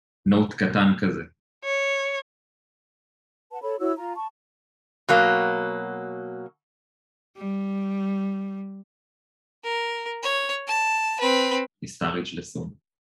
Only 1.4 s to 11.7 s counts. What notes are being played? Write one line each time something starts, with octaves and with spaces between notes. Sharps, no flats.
C#5
B4 F#5 A5
A4 C#5 B5
E4 F#4 C#5 E6
F4 A#5
A5 C#6
B2 F#3 A#3
G3
A#4
C#5
A5
C4 B4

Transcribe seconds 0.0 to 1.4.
נוט קטן כזה,